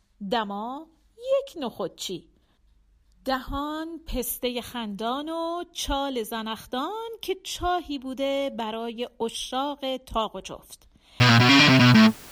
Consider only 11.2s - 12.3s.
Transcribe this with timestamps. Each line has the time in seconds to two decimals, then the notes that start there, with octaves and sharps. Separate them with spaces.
11.21 B2
11.30 A#2
11.41 B2
11.50 C#3
11.60 D3
11.70 C3
11.80 B2
11.95 A2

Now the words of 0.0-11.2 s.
دما یک نخودچی دهان پسته خندان و چال زنخدان که چاهی بوده برای اشاق تاق و جفت.